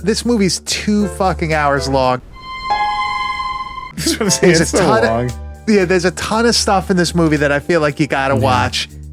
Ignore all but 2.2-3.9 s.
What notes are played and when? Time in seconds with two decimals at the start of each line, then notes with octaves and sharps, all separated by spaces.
2.37 C6
2.70 G#5